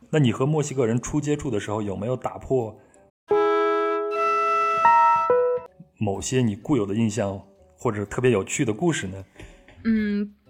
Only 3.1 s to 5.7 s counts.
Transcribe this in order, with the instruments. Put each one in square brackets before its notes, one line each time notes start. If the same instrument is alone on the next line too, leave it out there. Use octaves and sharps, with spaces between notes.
[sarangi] E4 [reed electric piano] G#4
[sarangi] E5
[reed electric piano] A#5
B4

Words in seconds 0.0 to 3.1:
那你和墨西哥人初接触的时候，有没有打破